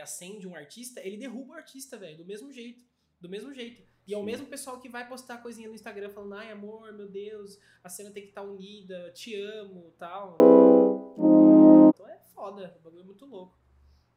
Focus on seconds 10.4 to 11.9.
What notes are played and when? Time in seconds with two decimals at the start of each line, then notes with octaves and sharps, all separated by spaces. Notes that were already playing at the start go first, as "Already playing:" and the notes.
Already playing: G3 C4 E4 G#4 B4
11.19 F3 G#3 C4 D#4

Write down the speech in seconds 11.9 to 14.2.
Então é foda, o bagulho é muito louco.